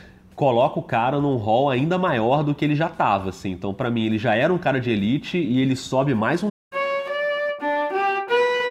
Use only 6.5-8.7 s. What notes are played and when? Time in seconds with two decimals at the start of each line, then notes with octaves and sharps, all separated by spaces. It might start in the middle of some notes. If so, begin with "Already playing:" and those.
6.74 C#5
7.09 D5
7.61 D4
7.93 G4
8.29 B4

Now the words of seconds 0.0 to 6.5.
coloca o cara num rol ainda maior do que ele já estava, assim. Então, para mim, ele já era um cara de elite e ele sobe mais um